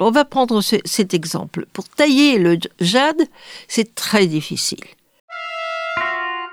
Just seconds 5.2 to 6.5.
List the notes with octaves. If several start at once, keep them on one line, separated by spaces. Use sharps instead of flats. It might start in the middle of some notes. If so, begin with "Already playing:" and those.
E5 F5
F4 F#4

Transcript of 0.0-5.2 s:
On va prendre ce- cet exemple. Pour tailler le jade, c'est très difficile.